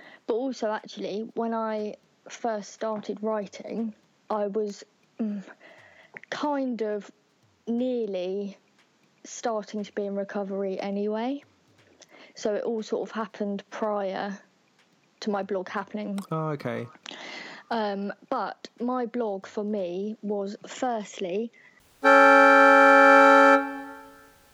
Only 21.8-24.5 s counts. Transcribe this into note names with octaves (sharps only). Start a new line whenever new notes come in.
C#4 A4 G5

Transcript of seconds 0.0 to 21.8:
but also, actually, when I first started writing, I was mm, kind of nearly starting to be in recovery anyway. So it all sort of happened prior to my blog happening. Oh, okay. Um, but my blog for me was firstly,